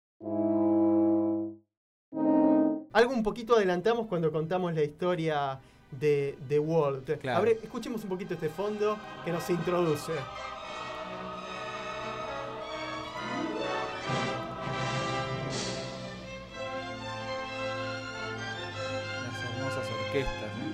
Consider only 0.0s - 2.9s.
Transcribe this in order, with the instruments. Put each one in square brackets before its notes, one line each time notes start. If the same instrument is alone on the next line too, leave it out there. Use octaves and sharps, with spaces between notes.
[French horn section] G#2 E4
A2 D#3 C4 C#4 D#4